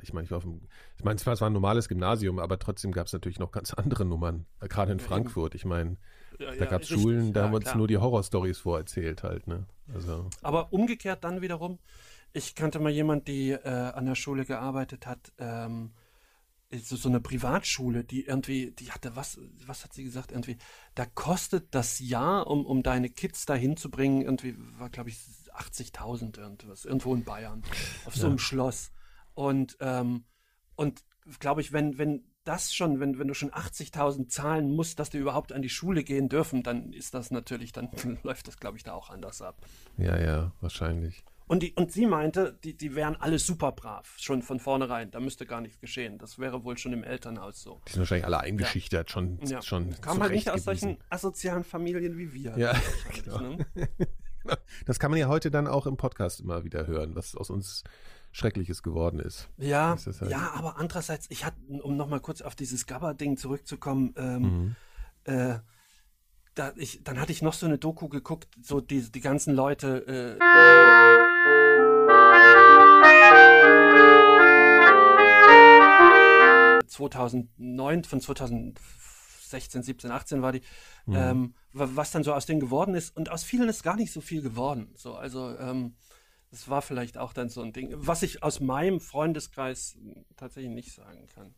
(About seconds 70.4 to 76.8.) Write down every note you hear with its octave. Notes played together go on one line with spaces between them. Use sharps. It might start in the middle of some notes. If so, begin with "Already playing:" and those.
Already playing: F4
G2
A#3
F4
D3
C4
A#2 G4
F4
A#2
G4
D4
G4
F4 D#5
G#5
D#3 G5
D4 G#4
D3 G#4
D3
F4
A#3
F4
G#2 G4
G#2 G#4
G#4
D4 A#4
D#4 G4
F4
A#2 G4
C4 F4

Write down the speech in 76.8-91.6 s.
äh, 2009, von 2016, 17, 18 war die, Mhm. ähm, wa- was dann so aus denen geworden ist. Und aus vielen ist gar nicht so viel geworden. So, also ähm, das war vielleicht auch dann so ein Ding, was ich aus meinem Freundeskreis mh, tatsächlich nicht sagen kann.